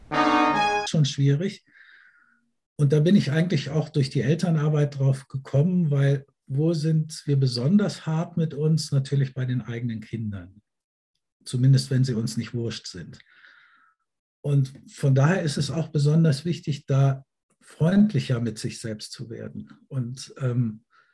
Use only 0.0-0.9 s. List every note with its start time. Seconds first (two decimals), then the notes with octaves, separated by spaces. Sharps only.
0.12 D3 B3 C#4 D#4
0.54 G#3 G#5